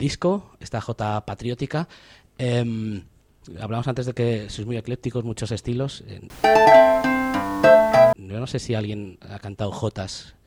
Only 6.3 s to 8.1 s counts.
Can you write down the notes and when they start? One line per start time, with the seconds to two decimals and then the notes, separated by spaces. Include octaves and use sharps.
6.44 A3 G5
6.55 A5
6.67 E5 G5
6.74 C4
7.04 C4
7.34 G2
7.63 A3 C5 E5
7.93 B2 E5 G5